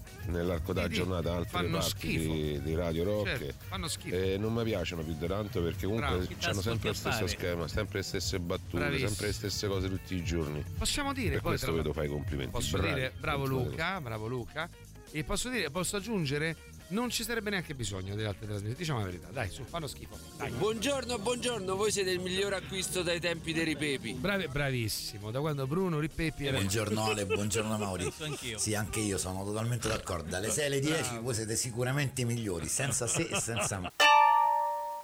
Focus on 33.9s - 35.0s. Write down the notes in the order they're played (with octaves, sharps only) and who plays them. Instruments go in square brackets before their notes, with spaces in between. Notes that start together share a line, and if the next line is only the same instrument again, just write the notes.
[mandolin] D5 A5 A#5 D6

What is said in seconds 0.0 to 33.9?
nell'arco della giornata altre parti di, di Radio Rock Certo, fanno schifo. e non mi piacciono più di tanto perché comunque hanno sempre lo stesso schema, sempre le stesse battute, Bravissimo. sempre le stesse cose tutti i giorni. Possiamo dire Per poi questo vedo fai complimenti. Posso Bravi, dire bravo Luca, bravo Luca. E posso dire, posso aggiungere, non ci sarebbe neanche bisogno delle altre trasmissioni. Diciamo la verità, dai, su, fanno schifo. Dai. Buongiorno, buongiorno, voi siete il miglior acquisto dai tempi dei ripepi. Bravi- bravissimo, da quando Bruno Rippepi era Buongiorno Ale, buongiorno Mauri. Anch'io. Sì, anche io sono totalmente d'accordo. Dalle 6 alle 10 voi siete sicuramente i migliori, senza se e senza ma.